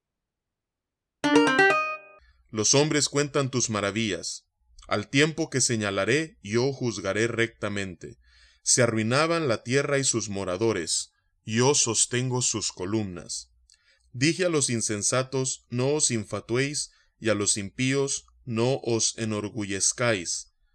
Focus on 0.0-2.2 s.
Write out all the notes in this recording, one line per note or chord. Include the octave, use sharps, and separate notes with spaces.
D4
A#4
C4
G4
D#5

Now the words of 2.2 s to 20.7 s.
Los hombres cuentan tus maravillas. Al tiempo que señalaré, yo juzgaré rectamente. Se arruinaban la tierra y sus moradores, yo sostengo sus columnas. Dije a los insensatos, no os infatuéis, y a los impíos, no os enorgullezcáis.